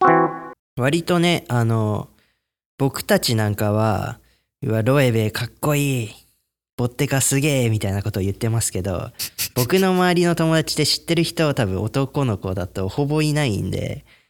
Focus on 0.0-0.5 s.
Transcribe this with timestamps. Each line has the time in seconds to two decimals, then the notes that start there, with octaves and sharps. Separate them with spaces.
0.01 F#4
0.04 C4
0.08 E3